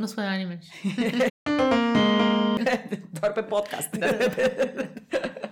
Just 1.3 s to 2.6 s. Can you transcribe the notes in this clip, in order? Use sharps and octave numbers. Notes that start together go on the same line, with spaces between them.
D4
C4
A#3
G#3
A#3